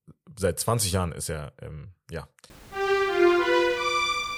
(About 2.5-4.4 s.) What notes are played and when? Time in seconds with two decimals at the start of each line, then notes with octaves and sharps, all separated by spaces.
2.70 G4
3.05 F4
3.36 B4
3.74 D6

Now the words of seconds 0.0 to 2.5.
seit 20 Jahren ist er, ähm, ja,